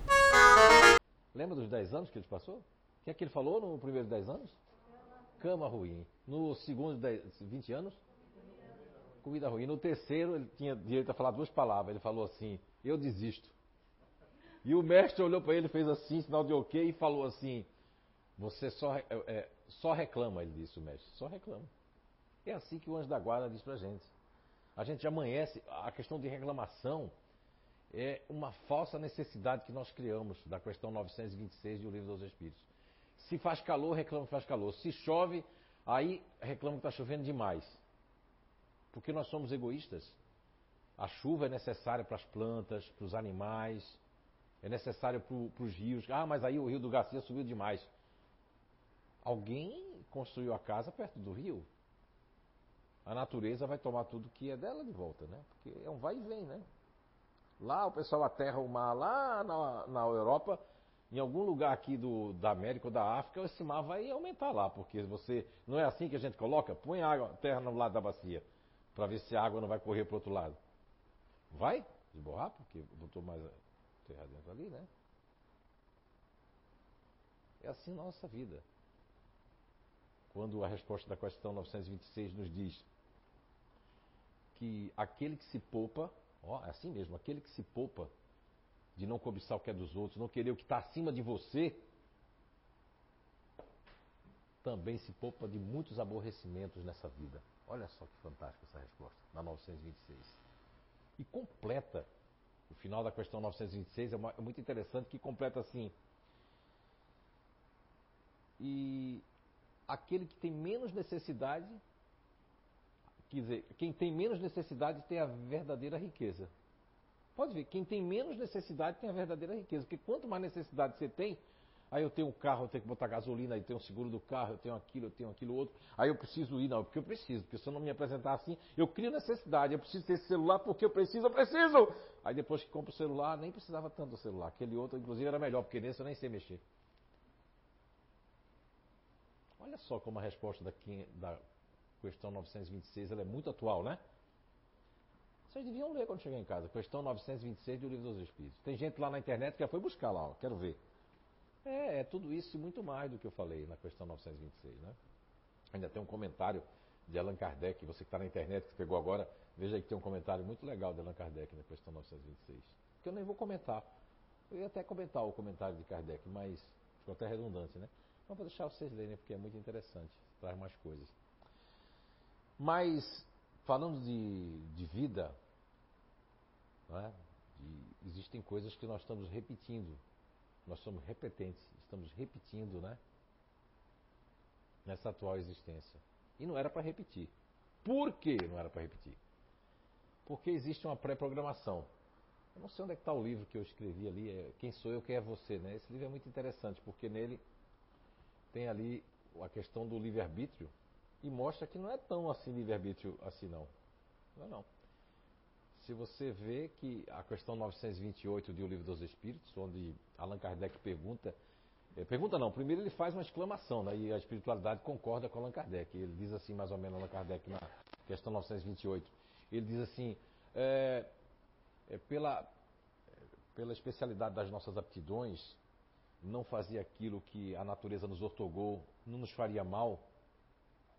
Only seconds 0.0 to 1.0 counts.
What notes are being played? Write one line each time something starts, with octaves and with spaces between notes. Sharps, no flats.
C#5
B3 G#4
A3
A#3 D#4
A#3 F4 G#4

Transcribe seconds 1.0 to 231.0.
Lembra dos 10 anos que ele passou? O que é que ele falou no primeiro 10 anos? Cama ruim. No segundo 10, 20 anos? Comida ruim. No terceiro, ele tinha direito a falar duas palavras. Ele falou assim: Eu desisto. E o mestre olhou para ele, fez assim, sinal de ok, e falou assim: Você só, é, é, só reclama, ele disse, o mestre, só reclama. É assim que o anjo da guarda diz pra gente. A gente amanhece, a questão de reclamação é uma falsa necessidade que nós criamos, da questão 926 do Livro dos Espíritos. Se faz calor, reclama que faz calor. Se chove, aí reclama que está chovendo demais. Porque nós somos egoístas. A chuva é necessária para as plantas, para os animais, é necessário para os rios. Ah, mas aí o rio do Garcia subiu demais. Alguém construiu a casa perto do rio. A natureza vai tomar tudo que é dela de volta, né? Porque é um vai e vem, né? Lá o pessoal aterra o mar, lá na, na Europa, em algum lugar aqui do, da América ou da África, esse mar vai aumentar lá, porque você. Não é assim que a gente coloca? Põe a água, terra no lado da bacia, para ver se a água não vai correr para outro lado. Vai desborrar, porque botou mais terra dentro ali, né? É assim nossa vida. Quando a resposta da questão 926 nos diz que aquele que se poupa, ó, é assim mesmo, aquele que se poupa de não cobiçar o que é dos outros, não querer o que está acima de você, também se poupa de muitos aborrecimentos nessa vida. Olha só que fantástico essa resposta, na 926. E completa o final da questão 926 é, uma, é muito interessante que completa assim. E aquele que tem menos necessidade, quer dizer, quem tem menos necessidade tem a verdadeira riqueza. Pode ver, quem tem menos necessidade tem a verdadeira riqueza, porque quanto mais necessidade você tem, Aí eu tenho um carro, eu tenho que botar gasolina, aí eu tenho o seguro do carro, eu tenho aquilo, eu tenho aquilo outro. Aí eu preciso ir, não, porque eu preciso, porque se eu não me apresentar assim, eu crio necessidade, eu preciso ter esse celular porque eu preciso, eu preciso! Aí depois que compro o celular, nem precisava tanto do celular. Aquele outro, inclusive, era melhor, porque nesse eu nem sei mexer. Olha só como a resposta daqui, da questão 926 ela é muito atual, né? Vocês deviam ler quando chegar em casa. Questão 926 do Livro dos Espíritos. Tem gente lá na internet que já foi buscar lá, ó, quero ver. É, é tudo isso e muito mais do que eu falei na questão 926, né? Ainda tem um comentário de Allan Kardec, você que está na internet, que pegou agora, veja aí que tem um comentário muito legal de Allan Kardec na questão 926. Que eu nem vou comentar. Eu ia até comentar o comentário de Kardec, mas ficou até redundante, né? Mas vou deixar vocês lerem, porque é muito interessante, traz mais coisas. Mas, falando de, de vida, né? de, existem coisas que nós estamos repetindo nós somos repetentes, estamos repetindo, né? Nessa atual existência. E não era para repetir. Por que não era para repetir? Porque existe uma pré-programação. Eu não sei onde é está o livro que eu escrevi ali, é Quem Sou Eu, Quem é Você, né? Esse livro é muito interessante, porque nele tem ali a questão do livre-arbítrio e mostra que não é tão assim livre-arbítrio assim não. Não é não se você vê que a questão 928 de O Livro dos Espíritos, onde Allan Kardec pergunta, é, pergunta não, primeiro ele faz uma exclamação, né, e a espiritualidade concorda com Allan Kardec. Ele diz assim, mais ou menos, Allan Kardec, na questão 928, ele diz assim, é, é, pela, pela especialidade das nossas aptidões, não fazer aquilo que a natureza nos ortogou não nos faria mal?